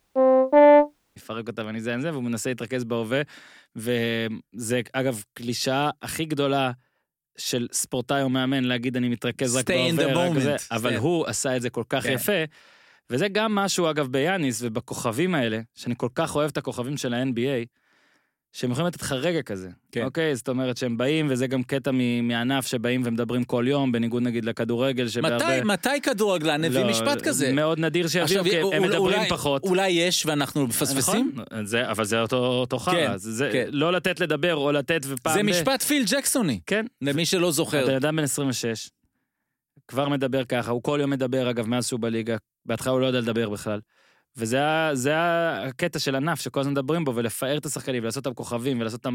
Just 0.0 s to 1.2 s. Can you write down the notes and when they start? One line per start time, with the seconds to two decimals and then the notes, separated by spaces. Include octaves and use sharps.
0.16 C4
0.53 D4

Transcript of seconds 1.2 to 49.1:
אפרק אותה ואני זה אני זה, והוא מנסה להתרכז בהווה, וזה אגב קלישאה הכי גדולה. של ספורטאי או מאמן להגיד אני מתרכז רק moment. אבל כן. הוא עשה את זה כל כך כן. יפה, וזה גם משהו אגב ביאניס ובכוכבים האלה, שאני כל כך אוהב את הכוכבים של ה-NBA, שהם יכולים לתת לך רגע כזה. כן. אוקיי, זאת אומרת שהם באים, וזה גם קטע מענף שבאים ומדברים כל יום, בניגוד נגיד לכדורגל, שבהרבה... מתי, מתי כדורגלן הביא לא, משפט כזה? מאוד נדיר שיביאו, כי הם מדברים אולי- פחות. אולי יש ואנחנו מפספסים? נכון? זה, אבל זה אותו, אותו חרא, כן, זה, זה כן. לא לתת לדבר או לתת ופעם... זה ב- משפט פיל ג'קסוני, כן, למי שלא זוכר. הבן אדם בן 26, כבר מדבר ככה, הוא כל יום מדבר אגב מאז שהוא בליגה, בהתחלה הוא לא יודע לדבר בכלל. וזה זה הקטע של ענף שכל הזמן מדברים בו ולפאר את השחקנים ולעשות אותם כוכבים ולעשות אותם